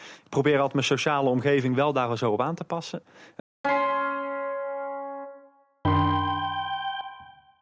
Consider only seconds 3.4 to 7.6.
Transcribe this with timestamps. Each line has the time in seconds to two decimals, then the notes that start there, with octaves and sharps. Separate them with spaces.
3.64 C#4 C6
5.85 F#2 D#3 D4 G5 B5 C6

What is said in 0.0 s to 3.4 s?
Ik probeer altijd mijn sociale omgeving wel daar zo op aan te passen.